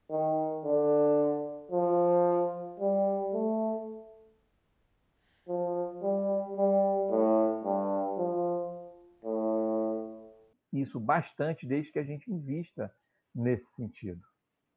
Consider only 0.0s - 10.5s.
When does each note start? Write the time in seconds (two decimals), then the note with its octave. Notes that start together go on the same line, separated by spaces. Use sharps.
0.10 D#3
0.65 D3
1.71 F3
2.80 G3
3.33 A3
5.48 F3
6.02 G3
6.57 G3
7.10 A2
7.64 G2
8.18 F3
9.25 A2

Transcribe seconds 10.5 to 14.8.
isso bastante desde que a gente invista nesse sentido.